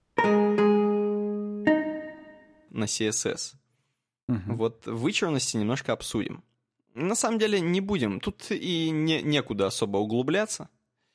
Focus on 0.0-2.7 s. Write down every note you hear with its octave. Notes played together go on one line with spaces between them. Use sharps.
A#4
G#3 G#4
G#3 G#4
D#4